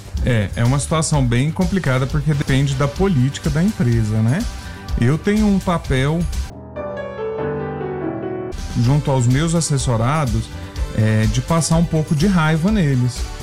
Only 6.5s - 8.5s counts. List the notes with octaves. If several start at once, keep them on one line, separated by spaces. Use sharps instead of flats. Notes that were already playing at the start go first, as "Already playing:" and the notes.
Already playing: E1 E2 C#3 G3
C#2 B2 G3 B3 D5
C#5
A4
F#1 E2 D3 G3 B3 A4
G4
F#4
B1 A2 E3 G3 C#4 E4
F#4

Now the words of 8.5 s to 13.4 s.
junto aos meus assessorados é, de passar um pouco de raiva neles.